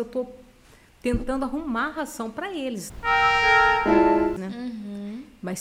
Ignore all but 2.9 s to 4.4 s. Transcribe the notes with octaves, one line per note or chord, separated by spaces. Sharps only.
A#4 G5 E6
A4 G5 G#6
G#3 E4 F4 D5 A5